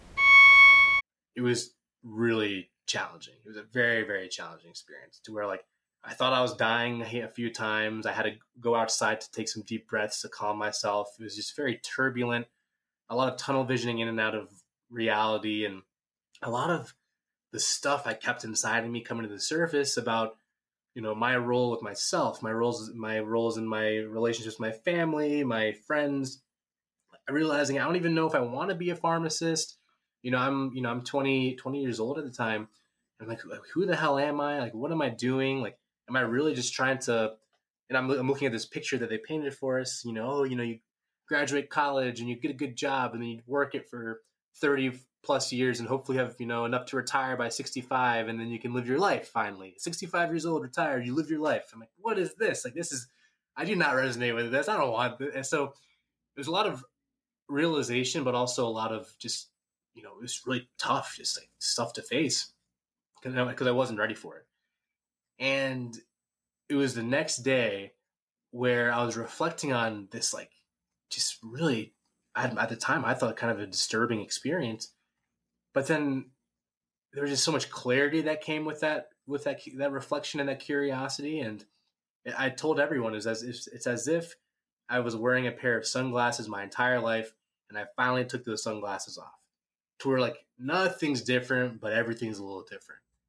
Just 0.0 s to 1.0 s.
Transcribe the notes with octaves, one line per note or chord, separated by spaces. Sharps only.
C#6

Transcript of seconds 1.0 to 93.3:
it was really challenging. It was a very, very challenging experience to where like I thought I was dying a few times. I had to go outside to take some deep breaths to calm myself. It was just very turbulent, a lot of tunnel visioning in and out of reality, and a lot of the stuff I kept inside of me coming to the surface about, you know, my role with myself, my roles, my roles in my relationships with my family, my friends. Realizing I don't even know if I want to be a pharmacist. You know, I'm, you know, I'm 20, 20 years old at the time. I'm like, who the hell am I? Like, what am I doing? Like, am I really just trying to? And I'm, I'm looking at this picture that they painted for us. You know, oh, you know, you graduate college and you get a good job and then you work it for 30 plus years and hopefully have you know enough to retire by 65 and then you can live your life finally 65 years old retired you live your life i'm like what is this like this is I do not resonate with this. I don't want this. And so there's a lot of realization, but also a lot of just, you know, it was really tough, just like stuff to face because I wasn't ready for it. And it was the next day where I was reflecting on this, like, just really, at the time, I thought kind of a disturbing experience. But then there was just so much clarity that came with that, with that, that reflection and that curiosity. And I told everyone it's as if, it's as if I was wearing a pair of sunglasses my entire life, and I finally took those sunglasses off. To where like nothing's different, but everything's a little different.